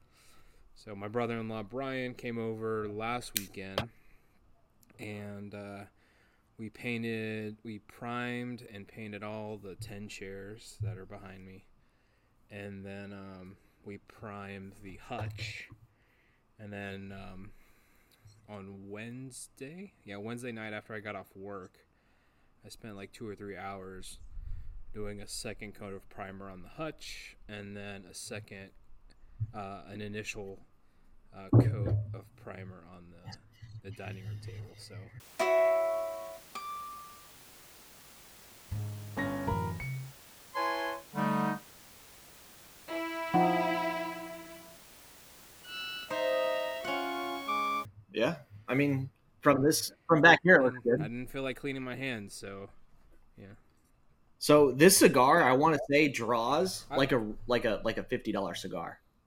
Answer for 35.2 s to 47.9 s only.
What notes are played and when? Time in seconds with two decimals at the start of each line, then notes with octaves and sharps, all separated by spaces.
35.39 E4 F#4 C#5 E5
36.55 D6
38.71 G#2 D3
39.17 G1 C#4 A#6
39.47 D1 F#2 E3 A#4 B5
39.80 C3 C#7
40.55 E4 B4 C#5 G#5 A5 C6
41.14 D3 G3 A3 D#4
42.91 E4
43.34 F3 D#4 F#5 G5
45.66 E6 F#6
46.10 D#4 C5 D#5 E5 A#5
46.84 C#4 F4 F#5 C#6
47.48 G#3 D6